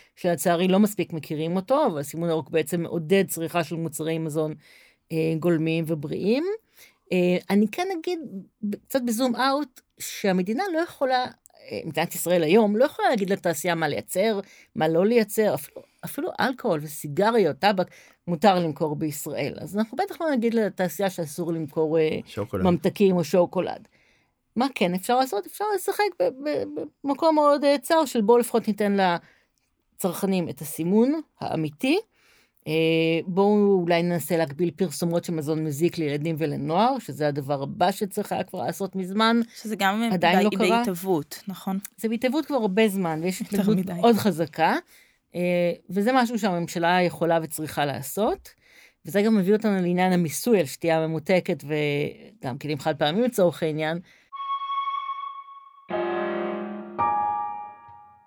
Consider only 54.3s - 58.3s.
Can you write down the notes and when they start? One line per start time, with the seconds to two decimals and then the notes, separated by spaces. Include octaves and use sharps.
54.33 C#6
55.90 F#2 F3 G3 G#3 F4 D#5 F#5 G#5
56.99 G#5 A#5 D6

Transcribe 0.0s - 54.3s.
שלצערי לא מספיק מכירים אותו, אבל הסימון הירוק בעצם מעודד צריכה של מוצרי מזון אה, גולמיים ובריאים. אה, אני כן אגיד, קצת בזום אאוט, שהמדינה לא יכולה, אה, מדינת ישראל היום, לא יכולה להגיד לתעשייה מה לייצר, מה לא לייצר, אפילו, אפילו אלכוהול וסיגריות, טבק, מותר למכור בישראל. אז אנחנו בטח לא נגיד לתעשייה שאסור למכור אה. ממתקים או שוקולד. מה כן אפשר לעשות? אפשר לשחק במקום מאוד אה, צר של בואו לפחות ניתן לצרכנים את הסימון האמיתי. אה, בואו אולי ננסה להגביל פרסומות של מזון מזיק לילדים ולנוער, שזה הדבר הבא שצריך היה כבר לעשות מזמן. שזה גם עדיין ב- לא קרה? בהתהוות, נכון? זה בהתהוות כבר הרבה זמן, ויש התנגדות. מאוד חזקה, אה, וזה משהו שהממשלה יכולה וצריכה לעשות. וזה גם מביא אותנו לעניין המיסוי על שתייה ממותקת וגם כלים חד פעמים לצורך העניין.